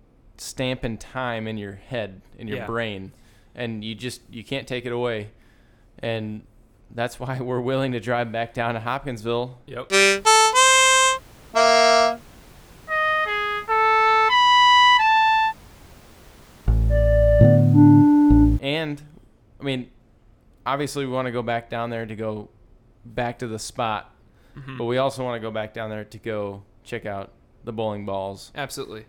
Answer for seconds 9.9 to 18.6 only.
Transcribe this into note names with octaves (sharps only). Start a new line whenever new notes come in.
G3
A4
C5
A#3 E5
D#5
G#4
A4
B5
A5
A1
D5
A2 D3 B3
D4
A1